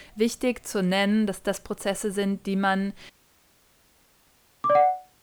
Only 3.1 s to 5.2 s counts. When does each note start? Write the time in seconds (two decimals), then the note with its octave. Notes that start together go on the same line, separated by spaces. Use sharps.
4.64 D6
4.70 D5
4.75 F#5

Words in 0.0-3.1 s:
wichtig zu nennen, dass das Prozesse sind, die man